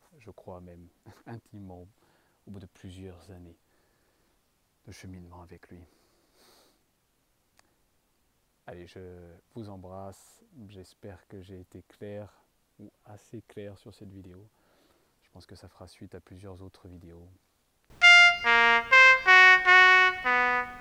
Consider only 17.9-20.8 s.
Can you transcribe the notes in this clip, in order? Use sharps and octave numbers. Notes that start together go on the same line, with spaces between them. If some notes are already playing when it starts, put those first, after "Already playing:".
F5
A#3
C5
F#4
F#4
B3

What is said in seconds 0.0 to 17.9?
je crois même intimement, au bout de plusieurs années de cheminement avec lui. Allez, je vous embrasse. J'espère que j'ai été clair ou assez clair sur cette vidéo. Pense que ça fera suite à plusieurs autres vidéos.